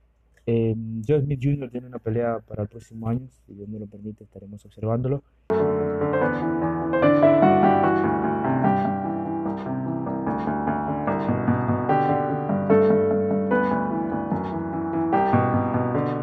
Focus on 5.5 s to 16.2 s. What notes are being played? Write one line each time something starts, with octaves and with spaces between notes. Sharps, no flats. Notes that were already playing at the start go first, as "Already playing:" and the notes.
Already playing: F#2 A3 A4
D3
D3
D3
C5
E2 B3 B4
E3
E2
E3
C5
D3 D4 D5
D3 E4 E5
G2 F#4 F#5
G2 G4
E3 F#4
D2
D2
C3
G2 G4
G2
E3
E3
C2
C3
E3
C2
D2
D2
D2
D3
C2
B2
B2
B2
D3 G4
D3
D3
G2
G2 A3 A4
G2
G2
G2
D2 B3 B4
D2
E3
D2
F#2
E3
E3
E3
C2 G4
B2
B2
B2
D3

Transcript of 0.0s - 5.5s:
Eh, Joe Smith Jr. tiene una pelea para el próximo año, si Dios me lo permite, estaremos observándolo.